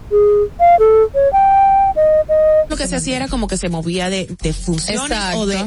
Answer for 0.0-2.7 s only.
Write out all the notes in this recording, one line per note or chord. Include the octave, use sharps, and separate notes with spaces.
G#4
F5
A4
C#5
G5
D#5
D#5